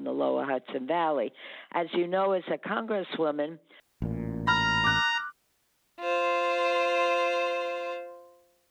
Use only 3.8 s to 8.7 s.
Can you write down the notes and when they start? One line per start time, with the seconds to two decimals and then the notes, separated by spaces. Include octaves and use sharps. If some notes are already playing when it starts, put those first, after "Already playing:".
4.02 A1 A#2
4.47 A#5 B5 F6
4.84 D6 F#6
6.01 F4 C5